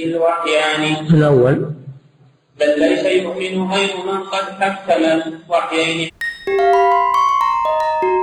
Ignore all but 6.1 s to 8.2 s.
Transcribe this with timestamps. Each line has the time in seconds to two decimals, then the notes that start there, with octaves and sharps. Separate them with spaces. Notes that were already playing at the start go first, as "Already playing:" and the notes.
6.21 A#6
6.47 G4
6.59 F5
6.73 B5
6.92 C6
7.14 C#6
7.29 C6
7.41 A#5
7.65 D#5
7.80 A#5
8.02 F#4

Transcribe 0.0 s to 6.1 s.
الوحيان الأول. بل ليس يؤمن غير من قد حكم الوحيين